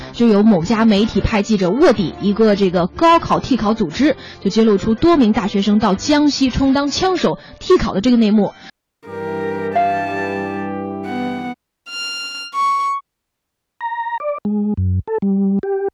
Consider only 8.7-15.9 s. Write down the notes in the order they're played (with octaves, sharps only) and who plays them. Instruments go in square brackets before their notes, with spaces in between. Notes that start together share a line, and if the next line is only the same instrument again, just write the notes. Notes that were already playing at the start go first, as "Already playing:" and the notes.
[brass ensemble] G2 E3 G4 [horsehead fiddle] A#4
[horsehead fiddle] G3 A5 [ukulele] F5
[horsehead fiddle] B3 F#5
[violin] F6
C#6
[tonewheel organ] A#5
D5
G#3
F#2
A4
G3
G4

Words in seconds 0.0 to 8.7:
就有某家媒体派记者卧底一个这个高考替考组织，就揭露出多名大学生到江西充当枪手替考的这个内幕。